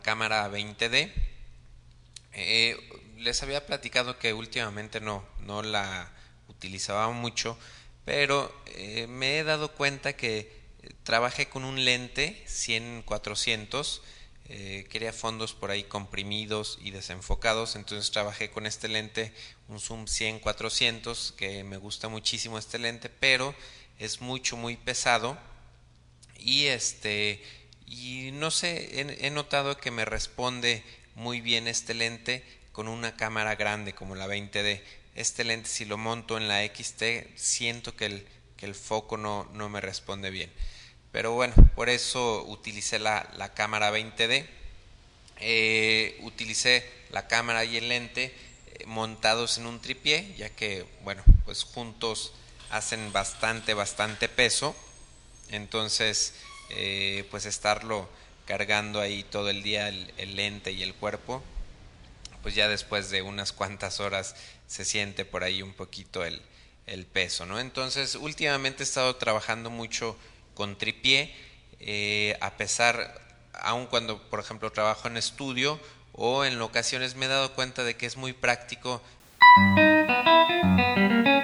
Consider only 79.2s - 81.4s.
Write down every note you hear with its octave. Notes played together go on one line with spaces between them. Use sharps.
B5
G2
D#4
B3
E4
F4
F#2
B3
G3
A#3
C#4